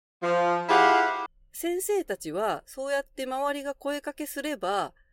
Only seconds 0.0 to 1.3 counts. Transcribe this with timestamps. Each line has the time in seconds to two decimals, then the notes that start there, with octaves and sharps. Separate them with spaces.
0.22 F3
0.69 E4 F4 G4 G#4 F5 F#5